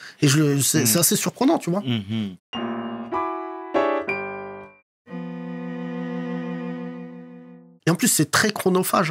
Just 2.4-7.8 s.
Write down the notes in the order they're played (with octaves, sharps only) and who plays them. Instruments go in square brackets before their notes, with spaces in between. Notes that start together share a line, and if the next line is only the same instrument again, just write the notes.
[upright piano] A1 A#2 F7
E4 F#4 G#5 B5 D6
D4 E4 G4 G#4 C#5 E5
G1 G4 G5 D7
[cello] F3 B3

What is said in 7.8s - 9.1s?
Et en plus, c'est très chronophage.